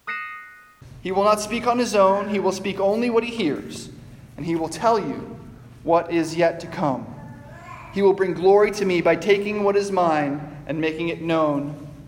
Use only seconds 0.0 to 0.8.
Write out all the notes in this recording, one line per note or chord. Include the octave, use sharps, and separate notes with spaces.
D#6 F#6 A#6 C7 C#7 E7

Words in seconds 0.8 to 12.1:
He will not speak on his own, he will speak only what he hears, and he will tell you what is yet to come. He will bring glory to me by taking what is mine and making it known